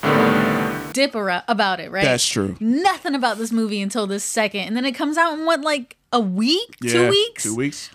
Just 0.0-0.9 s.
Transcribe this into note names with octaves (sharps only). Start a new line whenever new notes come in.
C2 A2 D3 D#3 A3 B3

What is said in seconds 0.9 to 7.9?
dip about it, right? That's true. Nothing about this movie until this second, and then it comes out in what, like a week, Yeah, two weeks, two weeks,